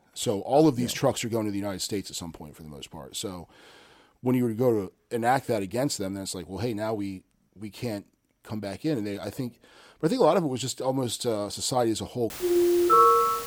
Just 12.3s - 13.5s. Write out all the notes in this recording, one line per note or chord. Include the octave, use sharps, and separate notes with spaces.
F4
A#4 C#6 E6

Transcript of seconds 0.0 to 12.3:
So all of these trucks are going to the United States at some point for the most part. So when you were to go to enact that against them, then it's like, well, hey, now we we can't come back in. And they, I think, but I think a lot of it was just almost uh, society as a whole